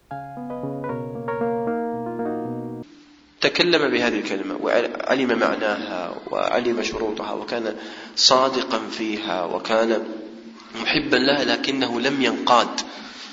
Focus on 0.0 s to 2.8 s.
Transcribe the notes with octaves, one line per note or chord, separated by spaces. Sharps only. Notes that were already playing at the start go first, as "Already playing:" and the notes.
C#3 F5 G#5
B3
B4 D#5
C#3
B4
B2 A#4 C#5
A#3
A#4 C#5
A#3
A#3 D#4
B2
F4
A#3
D#4 F#4
B2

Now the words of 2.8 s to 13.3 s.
تكلم بهذه الكلمة وعلم معناها وعلم شروطها وكان صادقا فيها وكان محبا لها لكنه لم ينقاد.